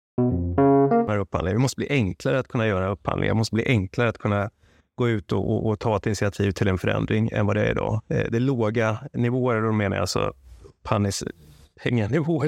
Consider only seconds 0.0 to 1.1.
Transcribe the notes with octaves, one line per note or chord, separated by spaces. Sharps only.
B2
F2
C#3
A#3